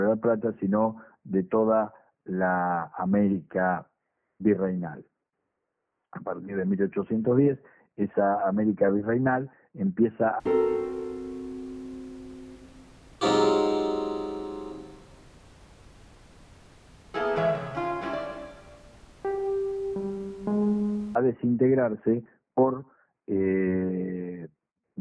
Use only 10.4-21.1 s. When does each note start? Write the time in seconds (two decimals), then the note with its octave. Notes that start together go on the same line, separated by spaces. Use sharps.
10.45 C4 F#4 A4 A#4
13.21 F#3 G#3 C4 D#4 F4 G4
17.14 A#3 B3 E4 G#4 A4
17.36 A2 E3 G#3 C#5 E5
17.55 C3
17.75 C#4 F4
18.01 F#3 G3 C4 C#4 E4
18.13 D5
19.25 G4
19.96 G3
20.47 G#3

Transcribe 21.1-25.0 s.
a desintegrarse por eh,